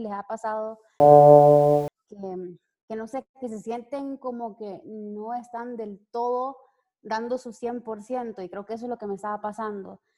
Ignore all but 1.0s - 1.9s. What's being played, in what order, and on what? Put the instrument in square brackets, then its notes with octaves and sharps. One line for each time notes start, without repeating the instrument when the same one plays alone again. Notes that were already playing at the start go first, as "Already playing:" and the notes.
Already playing: [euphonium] D3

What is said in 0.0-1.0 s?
les ha pasado